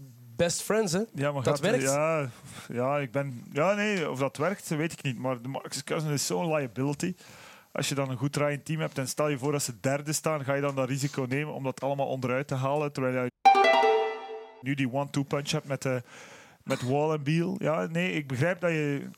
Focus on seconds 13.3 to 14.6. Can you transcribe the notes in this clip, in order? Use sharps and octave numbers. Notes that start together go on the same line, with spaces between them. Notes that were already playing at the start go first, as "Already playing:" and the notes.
G5
G4
E5
A#5
A4